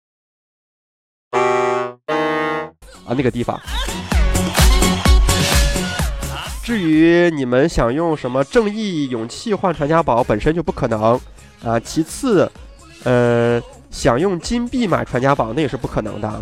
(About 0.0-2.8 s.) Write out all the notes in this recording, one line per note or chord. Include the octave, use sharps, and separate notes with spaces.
B2 G4
E2 D#3 D#4